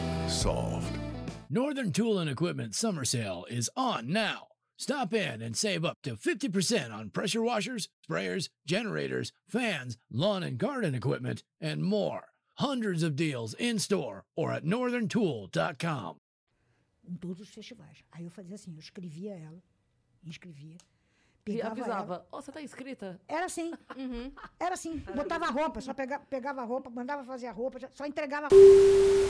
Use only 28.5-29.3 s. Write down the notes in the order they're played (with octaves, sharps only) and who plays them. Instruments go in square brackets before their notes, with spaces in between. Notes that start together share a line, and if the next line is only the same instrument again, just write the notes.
[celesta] G4